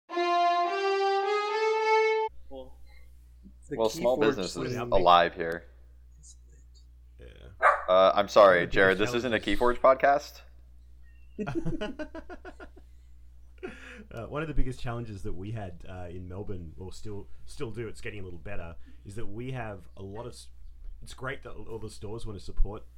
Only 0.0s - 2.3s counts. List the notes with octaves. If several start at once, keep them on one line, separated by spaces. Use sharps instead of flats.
F4
G4
G#4
A4
A4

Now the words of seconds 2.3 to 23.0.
cool. The Well, small Keyforge business is alive here. Yeah. Uh, I'm sorry, One of the Jared. This isn't a challenges- Keyforge podcast. uh, one of the biggest challenges that we had uh, in Melbourne, or still still do, it's getting a little better, is that we have a lot of. It's great that all the stores want to support